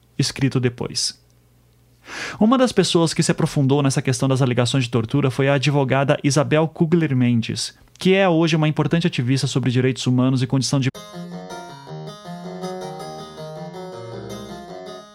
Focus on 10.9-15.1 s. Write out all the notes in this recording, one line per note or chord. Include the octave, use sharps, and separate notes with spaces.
G#3 C5
F3
F#2
F3 A#4
C#3
D#2
G#3
F3
F#2
F#3 G#4
D#3 A#4
D#2 G#4
G#3
D#3
F2
F#3
A#2
C2
G#3 C5
F3
F#2
G#3